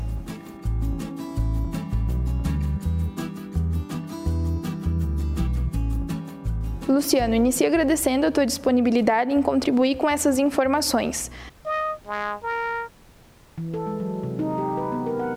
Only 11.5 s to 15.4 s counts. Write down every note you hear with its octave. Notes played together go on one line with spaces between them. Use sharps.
D#5
G#3
A#4
E3
A4
G#3
F#3
C3
D#4
G4
B4
B3
A#4
F#5